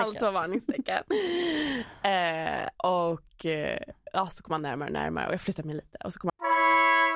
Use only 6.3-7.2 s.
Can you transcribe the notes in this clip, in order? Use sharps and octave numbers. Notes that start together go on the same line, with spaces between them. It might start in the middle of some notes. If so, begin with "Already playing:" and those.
E4 C#5 B5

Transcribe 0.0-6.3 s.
Allt var varningstecken. eh, och eh, ja, så kom han närmare och närmare och jag flyttade mig lite och så kom